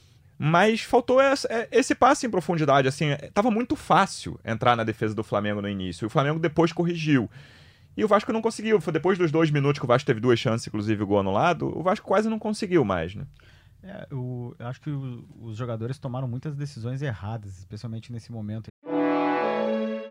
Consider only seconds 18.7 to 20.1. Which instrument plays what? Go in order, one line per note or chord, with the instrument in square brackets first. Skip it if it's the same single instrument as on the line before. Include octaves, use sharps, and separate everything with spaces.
[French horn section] B2 E3 [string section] D4
[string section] A3 C#5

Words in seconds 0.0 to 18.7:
Mas faltou é, esse passe em profundidade, assim, tava muito fácil entrar na defesa do Flamengo no início. O Flamengo depois corrigiu. E o Vasco não conseguiu. Foi depois dos dois minutos que o Vasco teve duas chances, inclusive o gol anulado, o Vasco quase não conseguiu mais, né? É, eu, eu acho que o- os jogadores tomaram muitas decisões erradas, especialmente nesse momento